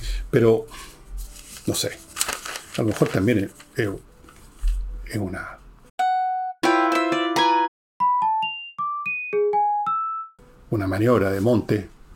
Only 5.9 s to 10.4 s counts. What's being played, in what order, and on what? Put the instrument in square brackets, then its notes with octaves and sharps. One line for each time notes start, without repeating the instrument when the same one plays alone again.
[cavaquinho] F#5
[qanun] E4 F4 B4 [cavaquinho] C#5 G5
[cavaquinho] C5 E5
[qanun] D5
[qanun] B4 G#5 [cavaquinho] A#5
[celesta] B5
A5
F7
D6
D#7
G#4
G#5
E6